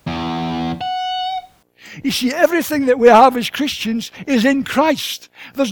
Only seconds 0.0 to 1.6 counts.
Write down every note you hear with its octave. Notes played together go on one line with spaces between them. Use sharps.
E2
F#5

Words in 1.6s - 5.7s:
You see, everything that we have as Christians is in Christ. There's